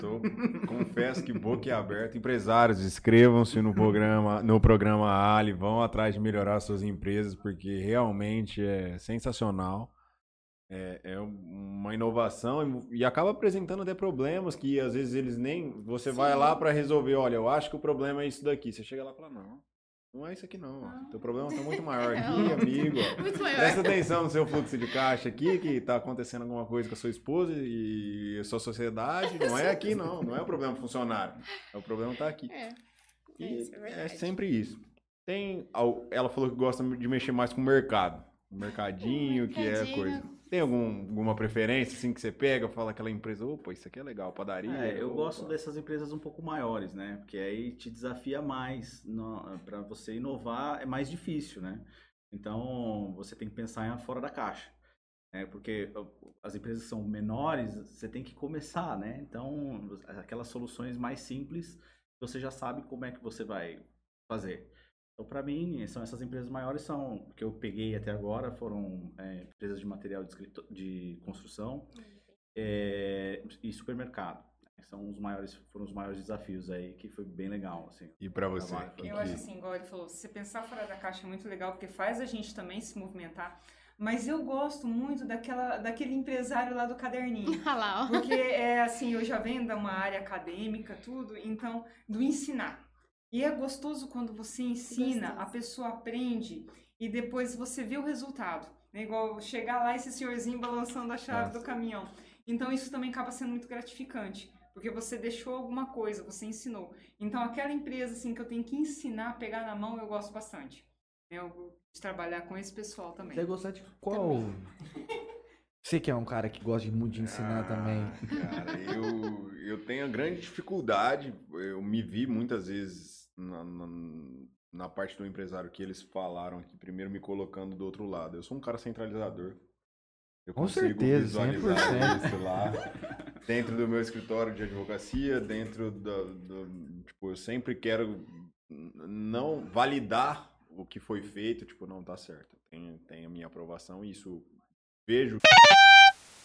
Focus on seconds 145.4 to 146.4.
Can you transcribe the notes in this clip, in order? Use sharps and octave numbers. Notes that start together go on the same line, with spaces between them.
D#5
F#5
A#5
D5
G5